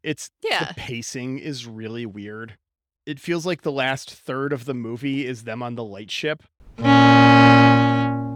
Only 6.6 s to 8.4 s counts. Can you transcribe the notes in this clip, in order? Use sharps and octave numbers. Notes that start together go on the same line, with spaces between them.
A#2 C#4